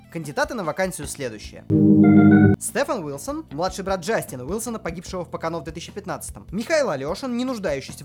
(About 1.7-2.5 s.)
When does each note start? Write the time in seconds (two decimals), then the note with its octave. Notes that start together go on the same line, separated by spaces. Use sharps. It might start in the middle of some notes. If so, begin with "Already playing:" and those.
Already playing: G#2 D#3 G3
2.03 F5
2.17 F5
2.31 F#5